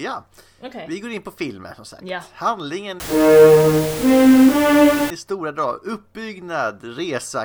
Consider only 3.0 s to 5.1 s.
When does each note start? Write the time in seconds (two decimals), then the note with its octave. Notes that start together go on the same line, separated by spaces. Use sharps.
3.12 D#3
4.01 C4
4.52 D4